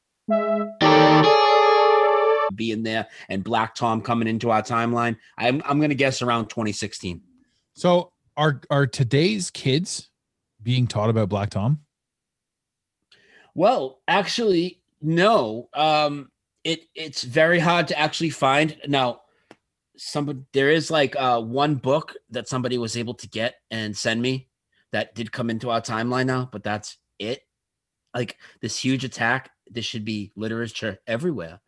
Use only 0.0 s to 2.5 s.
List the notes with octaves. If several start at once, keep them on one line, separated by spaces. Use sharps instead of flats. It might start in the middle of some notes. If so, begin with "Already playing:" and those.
G#3 E5
D#3 G4 A4 C#5 D5
G#4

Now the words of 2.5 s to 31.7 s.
being there and Black Tom coming into our timeline, I'm, I'm going to guess around 2016. So are, are today's kids being taught about Black Tom? Well, actually, no. Um, it it's very hard to actually find now. Somebody there is like uh, one book that somebody was able to get and send me that did come into our timeline now, but that's it. Like this huge attack, this should be literature everywhere.